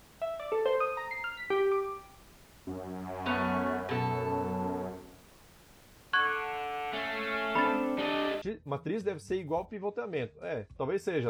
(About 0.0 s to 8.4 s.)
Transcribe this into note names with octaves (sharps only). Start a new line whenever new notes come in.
E5
D5
A4
C5
D#6
A#5
C7
F6
B6
G4
D6
F#2
A3 B3 C#4
B2 A4
D3 C#6 F#6 G#6
A3 C#4 F5
C4 D4 A4 B5 A6
G3 A3 D4 D#5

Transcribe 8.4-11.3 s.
matriz deve ser igual pivotamento. É, talvez seja.